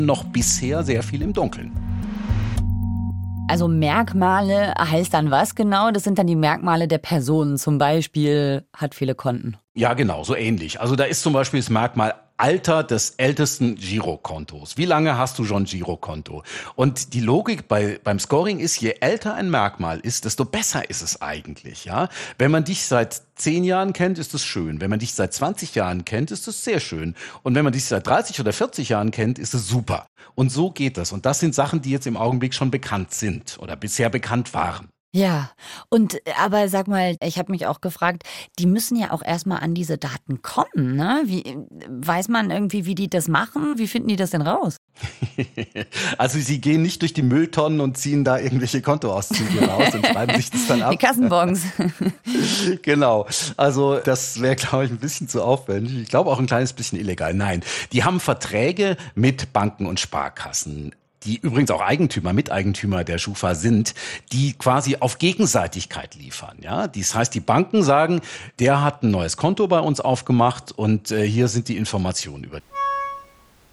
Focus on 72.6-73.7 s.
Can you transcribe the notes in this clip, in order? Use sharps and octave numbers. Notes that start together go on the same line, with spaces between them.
C#5